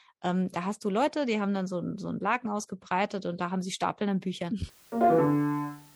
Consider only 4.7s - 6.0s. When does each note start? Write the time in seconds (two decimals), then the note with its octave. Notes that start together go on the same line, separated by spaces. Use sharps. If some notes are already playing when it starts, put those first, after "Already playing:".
4.92 A#3
5.01 F4
5.09 E3
5.18 D3